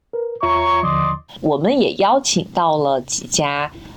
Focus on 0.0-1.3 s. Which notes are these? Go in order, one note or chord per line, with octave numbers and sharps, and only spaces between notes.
A#4 B4
E2 F4 C#5 E5 A#5 C#6
D#2 D3 F3 D5 D#5 C6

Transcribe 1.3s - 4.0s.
我们也邀请到了几家